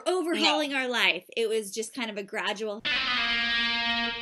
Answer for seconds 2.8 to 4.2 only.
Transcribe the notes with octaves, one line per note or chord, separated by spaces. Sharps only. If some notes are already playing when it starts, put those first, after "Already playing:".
D4
B3
C4
B3
A#3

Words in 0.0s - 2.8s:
overhauling no. our life. It was just kind of a gradual